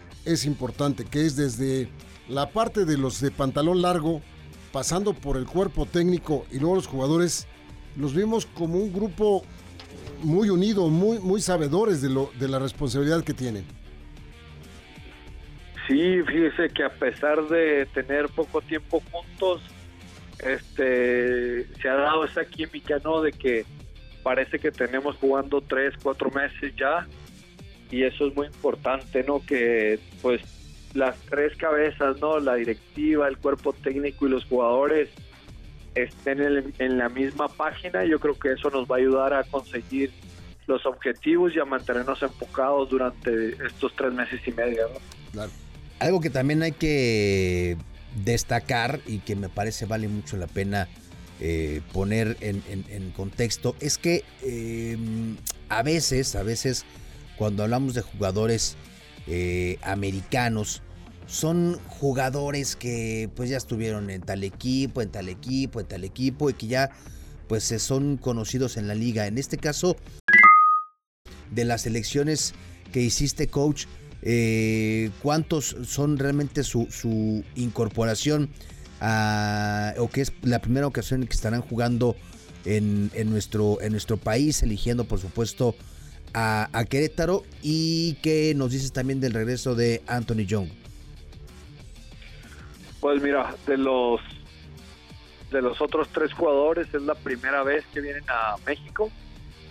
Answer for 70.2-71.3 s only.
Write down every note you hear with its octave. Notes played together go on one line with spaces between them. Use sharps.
G#6
B6
C7
D#6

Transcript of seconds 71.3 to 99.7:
de las elecciones que hiciste coach, eh, ¿cuántos son realmente su, su incorporación a, o que es la primera ocasión en que estarán jugando en, en, nuestro, en nuestro país, eligiendo por supuesto a, a Querétaro y que nos dices también del regreso de Anthony Young? Pues mira, de los de los otros tres jugadores es la primera vez que vienen a México